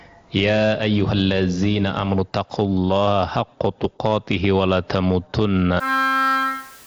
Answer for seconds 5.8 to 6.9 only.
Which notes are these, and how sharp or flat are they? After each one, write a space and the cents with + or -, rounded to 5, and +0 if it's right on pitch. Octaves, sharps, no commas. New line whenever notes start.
C4 +30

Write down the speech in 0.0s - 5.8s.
يا أيها الذين أمروا haqqa الله حق تقاته ولا تموتن